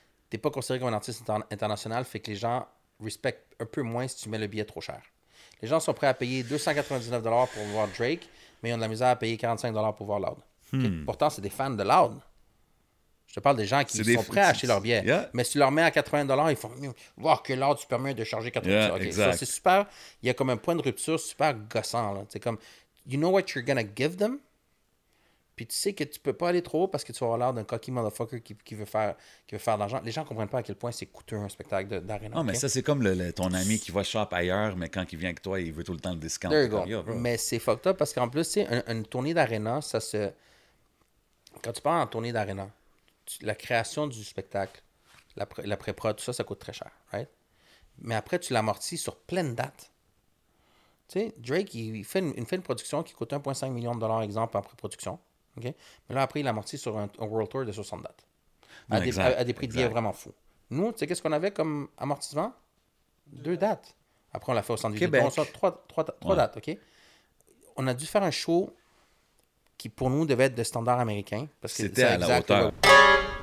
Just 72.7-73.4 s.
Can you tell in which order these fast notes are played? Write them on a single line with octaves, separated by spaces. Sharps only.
G3 G#4 C#4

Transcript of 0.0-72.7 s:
t'es pas considéré comme un artiste inter- international, fait que les gens respectent un peu moins si tu mets le billet trop cher. Les gens sont prêts à payer 299 pour voir Drake, mais ils ont de la misère à payer 45 pour voir Loud. Ok? Pourtant, c'est des fans de Loud. Je te parle des gens qui Hmm. Des sont prêts à acheter leur billet. Yeah. Mais si tu leur mets à 80 ils font voir que Loud tu permets de charger 80 Yeah, Ok, exact. ça, c'est super. Il y a comme un point de rupture super gossant. C'est comme, you know what you're gonna give them, puis tu sais que tu peux pas aller trop haut parce que tu vas avoir l'air d'un cocky motherfucker qui, qui veut faire, qui veut faire de l'argent. Les gens comprennent pas à quel point c'est coûteux un spectacle d'arena. Non, mais ça, c'est comme le, le- ton ami qui va shop ailleurs, mais quand il vient avec toi, il veut tout le temps le discount. Mais c'est fucked up parce qu'en plus, tu sais, un- une tournée d'aréna, ça se. Quand tu pars en tournée d'aréna, tu- la création du spectacle, la, pré- la pré-prod, tout ça, ça coûte très cher, right? Mais après, tu l'amortis sur pleine date. Tu sais, Drake, il il fait une, il fait une production qui coûte 1,5 million de dollars, exemple, en pré-production. Ok? Mais là, après, il l'amortit sur un, un World Tour de 60 dates. À, Ouais, des, exact, à- à des prix de billets vraiment fous. Nous, tu sais, qu'est-ce qu'on avait comme amortissement? Deux dates. Après, on l'a fait au centre Québec. Vidéotron, ça, trois, trois, trois Ouais. dates, OK? On a dû faire un show qui, pour nous, devait être de standard américain. Parce que C'était à la hauteur.